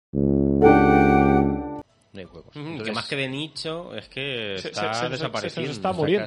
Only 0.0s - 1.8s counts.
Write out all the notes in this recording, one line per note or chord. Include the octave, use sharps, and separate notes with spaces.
C#2
D4 G4 A4 F#5 G5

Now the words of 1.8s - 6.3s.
No hay juegos. Mm, Entonces, que más que de nicho es que Se- está se- se- se- desapareciendo. se está muriendo.